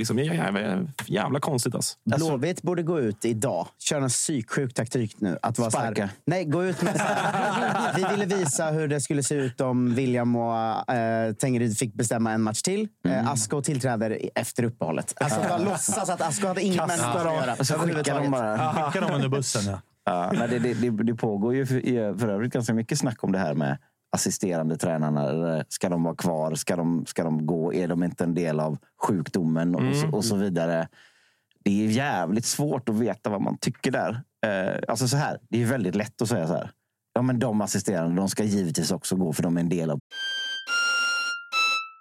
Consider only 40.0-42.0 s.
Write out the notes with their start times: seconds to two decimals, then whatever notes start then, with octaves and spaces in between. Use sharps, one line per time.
40.14 G6
40.69 F6
41.54 E6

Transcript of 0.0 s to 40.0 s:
Liksom. Jävla, jävla konstigt. Alltså. Blåvitt borde gå ut idag, köra en psyksjuk taktik nu. Att vara så Sparka. här, nej, gå ut med så här, Vi ville visa hur det skulle se ut om William och äh, Tengryd fick bestämma en match till. Mm. Asko tillträder efter uppehållet. Alltså bara låtsas att Asko hade inget med att dem, göra. och så skickar de bara. Skicka dem under bussen. Ja. Ja, nej, det, det, det, pågår ju för, för övrigt ganska mycket snack om det här med assisterande tränarna. Ska de vara kvar? Ska de, ska de gå? Är de inte en del av sjukdomen? Och, så, och så vidare. Det är jävligt svårt att veta vad man tycker där. Eh, alltså så här, det är väldigt lätt att säga så här. Ja, men de assisterande de ska givetvis också gå för de är en del av